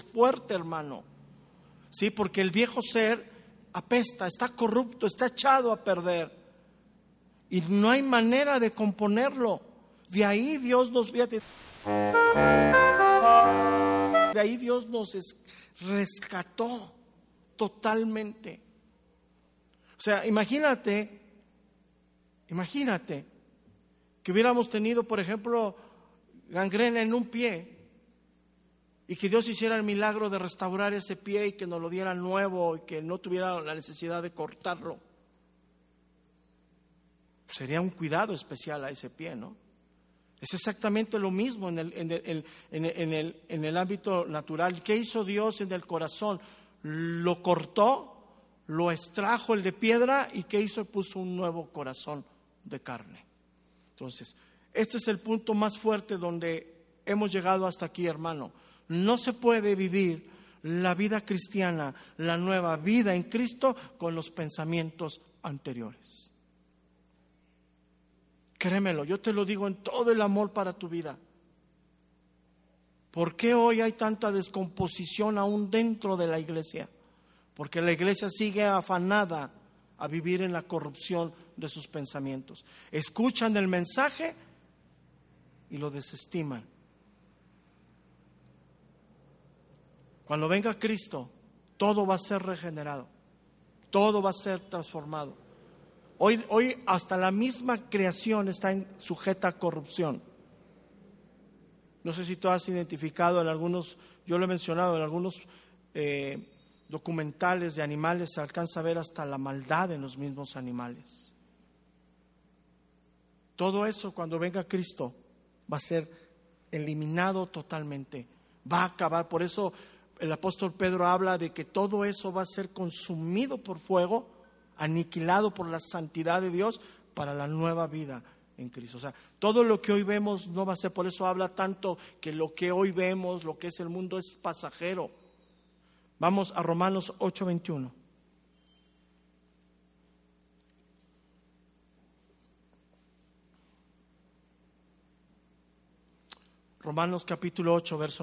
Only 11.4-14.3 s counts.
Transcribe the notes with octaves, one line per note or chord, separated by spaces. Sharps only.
G#2
A#4
D2
C5
G4
A#3
G2
E5